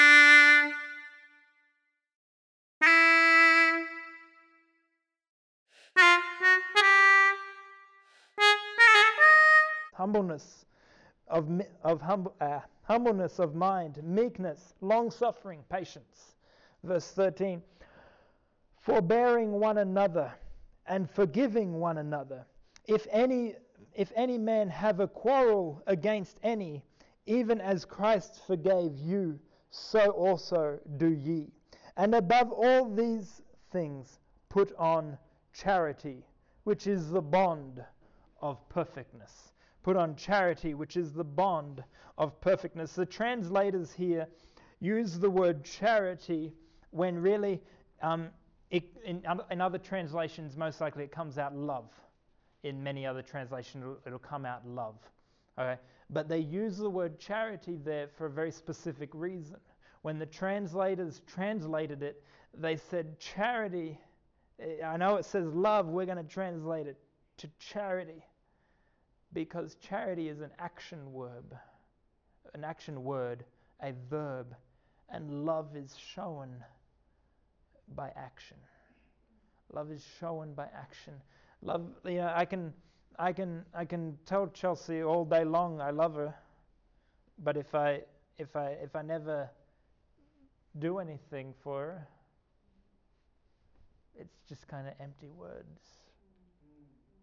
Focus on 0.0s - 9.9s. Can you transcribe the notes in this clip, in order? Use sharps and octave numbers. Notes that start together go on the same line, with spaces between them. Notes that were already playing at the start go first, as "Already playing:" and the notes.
Already playing: D4
D#4
E4
F#4
F4
F#4
G#4
G4
G#4
A#4
A4
G#4
A4
D#5